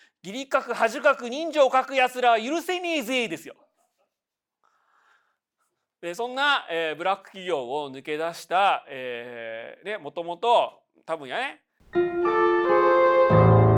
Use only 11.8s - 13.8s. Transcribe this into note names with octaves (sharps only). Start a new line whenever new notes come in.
F4 A#6
A4 D6 A6
G#4 C5 C#6
A1 E2 A6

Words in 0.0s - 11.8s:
「義理書く恥書く人情書く奴らは許せねえぜ」ですよ。でそんな、えー、ブラック企業を抜け出した、えー、ね、もともと多分やね、